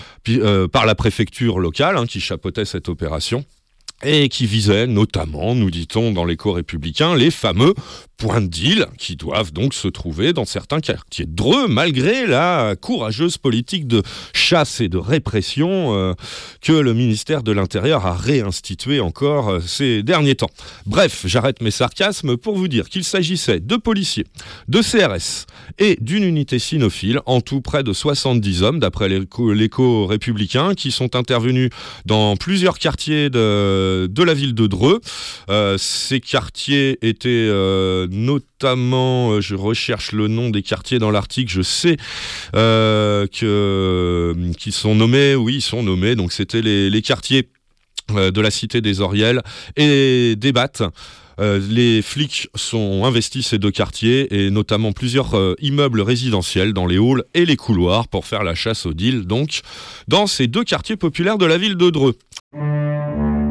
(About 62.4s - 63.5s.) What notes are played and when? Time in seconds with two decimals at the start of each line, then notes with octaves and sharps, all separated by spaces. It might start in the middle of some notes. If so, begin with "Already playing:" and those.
62.55 D3
63.13 D2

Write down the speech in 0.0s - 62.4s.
euh, par la préfecture locale, hein, qui chapeautait cette opération et qui visait notamment, nous dit-on dans l'écho républicain, les fameux points de deal qui doivent donc se trouver dans certains quartiers de Dreux, malgré la courageuse politique de chasse et de répression euh, que le ministère de l'Intérieur a réinstituée encore euh, ces derniers temps. Bref, j'arrête mes sarcasmes pour vous dire qu'il s'agissait de policiers, de CRS et d'une unité cynophile, en tout près de 70 hommes, d'après l'écho républicain, qui sont intervenus dans plusieurs quartiers de, la ville de Dreux. Euh, ces quartiers étaient notamment, euh, je recherche le nom des quartiers dans l'article, je sais euh, que qui sont nommés, oui, ils sont nommés. Donc c'était les, les quartiers euh, de la cité des Oriels et des Battes. Euh, les flics sont investis ces deux quartiers et notamment plusieurs euh, immeubles résidentiels dans les halls et les couloirs pour faire la chasse aux deals, donc dans ces deux quartiers populaires de la ville de Dreux.